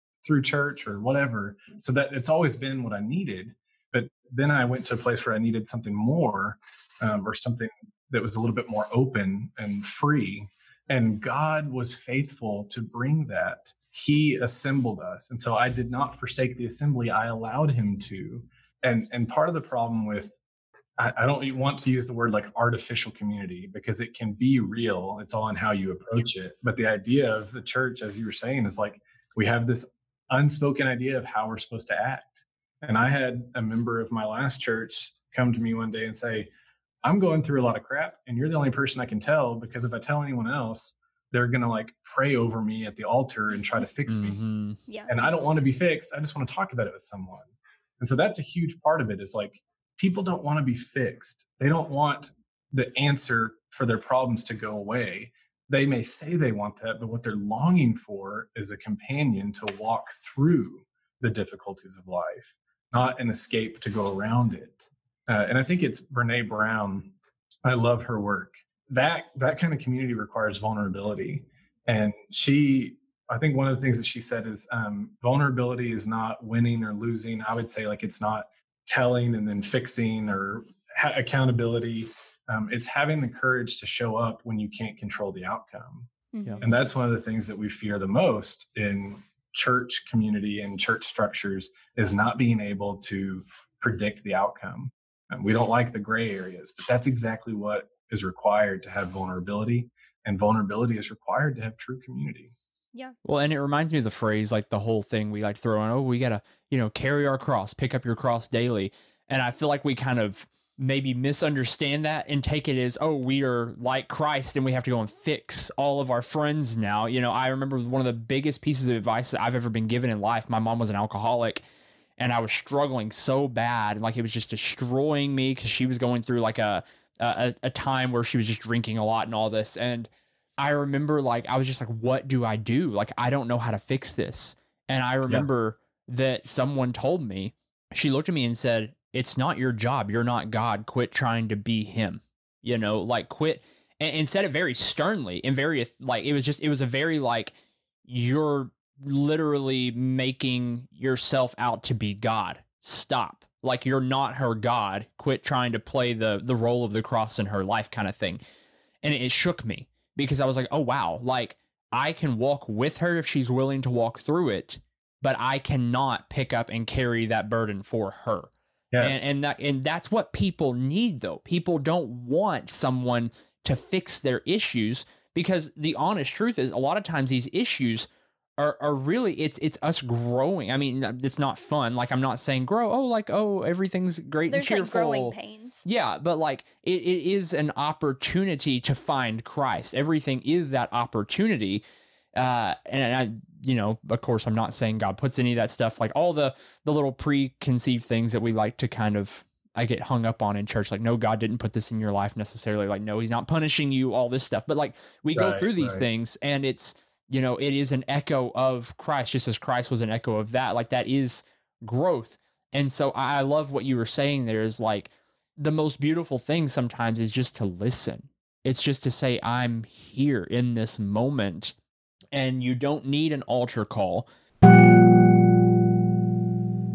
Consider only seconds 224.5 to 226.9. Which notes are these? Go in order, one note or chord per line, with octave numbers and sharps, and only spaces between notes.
A#2 F3 G3 G4 F#5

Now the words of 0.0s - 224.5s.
through church or whatever. So that it's always been what I needed. But then I went to a place where I needed something more um, or something that was a little bit more open and free. And God was faithful to bring that he assembled us and so i did not forsake the assembly i allowed him to and and part of the problem with I, I don't want to use the word like artificial community because it can be real it's all in how you approach it but the idea of the church as you were saying is like we have this unspoken idea of how we're supposed to act and i had a member of my last church come to me one day and say i'm going through a lot of crap and you're the only person i can tell because if i tell anyone else they're going to like pray over me at the altar and try to fix me. Mhm. yeah And I don't want to be fixed. I just want to talk about it with someone. And so that's a huge part of it is like people don't want to be fixed. They don't want the answer for their problems to go away. They may say they want that, but what they're longing for is a companion to walk through the difficulties of life, not an escape to go around it. Uh, and I think it's Brene Brown. I love her work that that kind of community requires vulnerability and she i think one of the things that she said is um, vulnerability is not winning or losing i would say like it's not telling and then fixing or ha- accountability um, it's having the courage to show up when you can't control the outcome Mhm. Yeah. and that's one of the things that we fear the most in church community and church structures is not being able to predict the outcome and we don't like the gray areas but that's exactly what is required to have vulnerability and vulnerability is required to have true community Well, and it reminds me of the phrase, like the whole thing we like throw on, oh, we got to, you know, carry our cross, pick up your cross daily. And I feel like we kind of maybe misunderstand that and take it as, oh, we are like Christ and we have to go and fix all of our friends now. You know, I remember one of the biggest pieces of advice that I've ever been given in life. My mom was an alcoholic and I was struggling so bad. Like it was just destroying me because she was going through like a, a, a time where she was just drinking a lot and all this. And, I remember like I was just like, what do I do? Like I don't know how to fix this. And I remember that someone told me, she looked at me and said, It's not your job. You're not God. Quit trying to be him. You know, like quit and, and said it very sternly and very like it was just it was a very like you're literally making yourself out to be God. Stop. Like you're not her God. Quit trying to play the the role of the cross in her life kind of thing. And it, it shook me because I was like, oh wow, like I can walk with her if she's willing to walk through it, but I cannot pick up and carry that burden for her. yes And and that and that's what people need though. People don't want someone to fix their issues because the honest truth is a lot of times these issues are, are really it's it's us growing. I mean, it's not fun. Like I'm not saying grow. Oh, like oh everything's great There's and like cheerful. growing pains. Yeah, but like it, it is an opportunity to find Christ. Everything is that opportunity. Uh, and I, you know, of course, I'm not saying God puts any of that stuff, like all the the little preconceived things that we like to kind of I get hung up on in church. Like, no, God didn't put this in your life necessarily. Like, no, He's not punishing you. All this stuff, but like we go through these right. things, and it's you know, it is an echo of Christ, just as Christ was an echo of that. Like that is growth. And so I love what you were saying there is like the most beautiful thing sometimes is just to listen. It's just to say, I'm here in this moment. And you don't need an altar call.